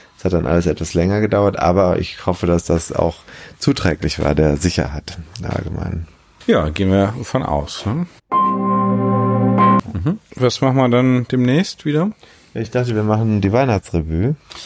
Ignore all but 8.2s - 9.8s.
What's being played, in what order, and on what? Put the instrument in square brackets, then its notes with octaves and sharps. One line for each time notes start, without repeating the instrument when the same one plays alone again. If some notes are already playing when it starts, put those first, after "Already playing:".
[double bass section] A#2 G3 C4 [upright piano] C6
[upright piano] C6